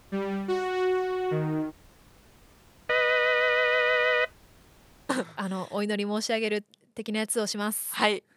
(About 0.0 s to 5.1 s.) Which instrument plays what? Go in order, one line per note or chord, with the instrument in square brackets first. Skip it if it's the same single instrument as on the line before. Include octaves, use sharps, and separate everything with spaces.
[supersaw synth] G3
F#4
D#3
[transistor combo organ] B4 D#5